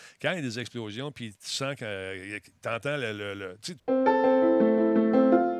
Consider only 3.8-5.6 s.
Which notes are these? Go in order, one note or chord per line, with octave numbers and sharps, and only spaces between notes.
C4
A4
C4
E4
A3
E4
A3
C4
F4